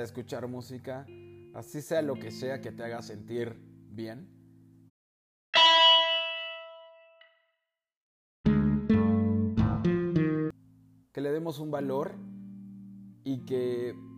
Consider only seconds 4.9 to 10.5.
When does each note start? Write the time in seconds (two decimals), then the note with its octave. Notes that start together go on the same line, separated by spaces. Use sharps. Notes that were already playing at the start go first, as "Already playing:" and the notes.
5.56 E5 B5
8.46 D2 G#3
8.89 G2 A3
9.57 G1 D#2 A2
9.84 F3
10.16 D#3